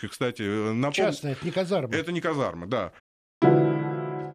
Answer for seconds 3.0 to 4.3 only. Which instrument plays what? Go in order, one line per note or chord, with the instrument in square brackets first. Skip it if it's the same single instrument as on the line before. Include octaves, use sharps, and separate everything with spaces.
[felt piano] B2 D3 E3 F3 G#3 E4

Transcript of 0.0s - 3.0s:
И, кстати, э, напом... частные, это не казарма. Это не казарма, да.